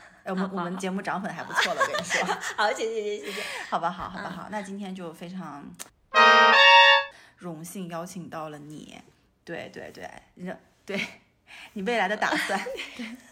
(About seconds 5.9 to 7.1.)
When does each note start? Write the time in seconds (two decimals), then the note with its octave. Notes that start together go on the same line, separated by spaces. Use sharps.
6.14 A3 A#3 C5 D#5 G5 A#5
6.52 C#5 A5 A#5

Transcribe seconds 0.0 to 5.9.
哎，我们我们节目涨粉还不错了，我跟你说。好，谢谢谢谢谢谢。好吧，好，好吧，好，那今天就非常